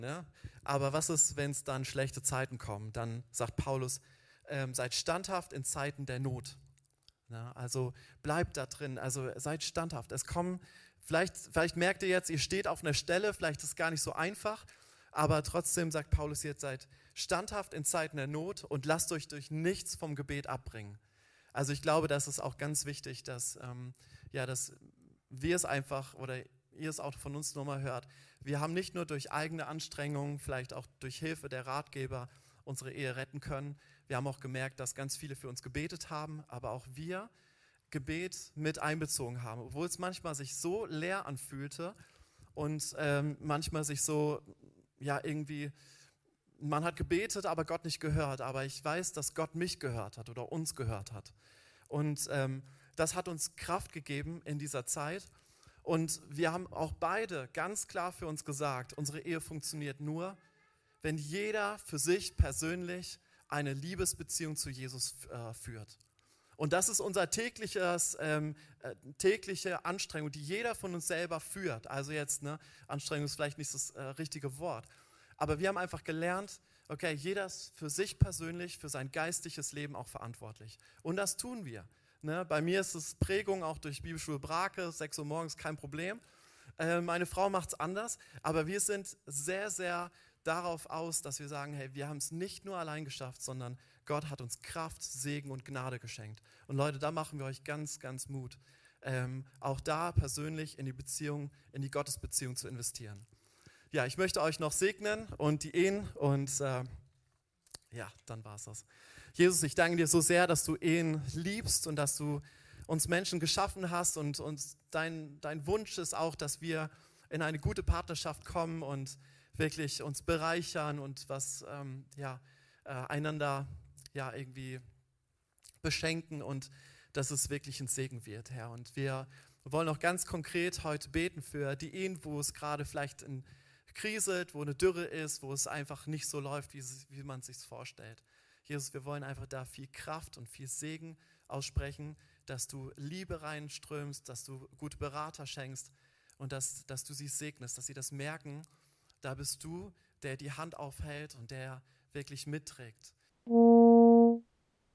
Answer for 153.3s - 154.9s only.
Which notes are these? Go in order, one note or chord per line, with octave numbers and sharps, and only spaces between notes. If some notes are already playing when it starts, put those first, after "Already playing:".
A#3